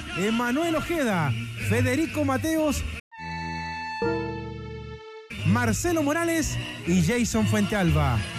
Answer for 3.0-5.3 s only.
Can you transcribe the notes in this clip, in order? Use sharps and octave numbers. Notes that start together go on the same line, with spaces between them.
E2 A5 B6 C#7
D2 A#2 G3 E4 A4 A#4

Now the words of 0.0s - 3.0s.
Emanuel Ojeda, Federico Mateos,